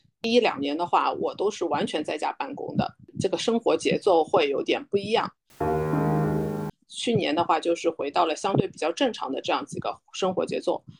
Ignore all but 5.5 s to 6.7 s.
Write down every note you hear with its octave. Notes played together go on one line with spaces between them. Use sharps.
D#2
D#3 G#3
D#2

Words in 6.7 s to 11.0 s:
去年的话，就是回到了相对比较正常的这样几个生活节奏，